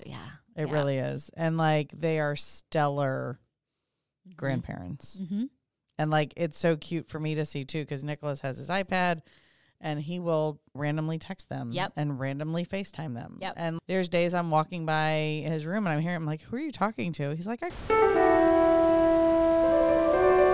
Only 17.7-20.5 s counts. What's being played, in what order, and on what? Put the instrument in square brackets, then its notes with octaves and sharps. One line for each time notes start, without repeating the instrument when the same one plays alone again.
[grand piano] A4
G4
[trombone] E4 [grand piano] F#4
[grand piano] C5
D5
C5
D5
C5
D5
[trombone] F#4 [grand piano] C5
[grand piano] D5
C5
D5